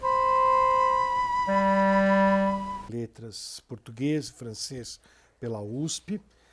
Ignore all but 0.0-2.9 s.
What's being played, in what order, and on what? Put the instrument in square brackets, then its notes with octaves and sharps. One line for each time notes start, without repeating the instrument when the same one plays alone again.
[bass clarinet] C5 [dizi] B5
[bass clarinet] G3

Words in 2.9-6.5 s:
letras português e francês pela USP.